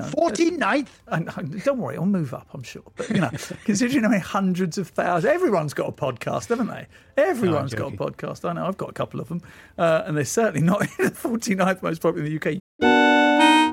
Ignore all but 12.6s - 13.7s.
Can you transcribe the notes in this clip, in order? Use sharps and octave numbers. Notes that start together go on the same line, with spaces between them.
B3 D4 F#4 A#4 F#5 A5
D#4